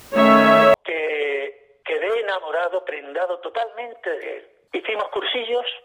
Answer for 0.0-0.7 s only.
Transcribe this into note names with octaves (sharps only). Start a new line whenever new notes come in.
D#3 A3 C#4 C#5 E5